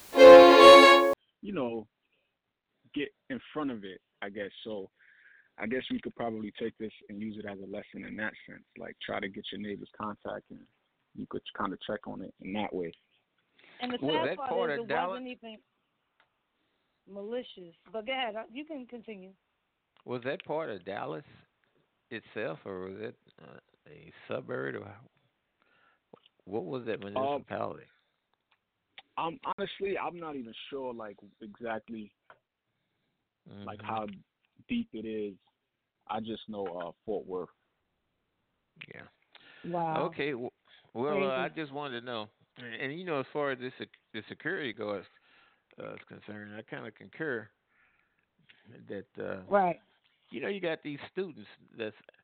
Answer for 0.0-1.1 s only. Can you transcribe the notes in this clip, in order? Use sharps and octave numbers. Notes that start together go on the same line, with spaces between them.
C#4 F4 A4 C5
C#5